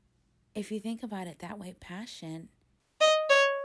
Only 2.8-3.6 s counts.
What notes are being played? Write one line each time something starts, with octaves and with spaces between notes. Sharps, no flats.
D#5
C#5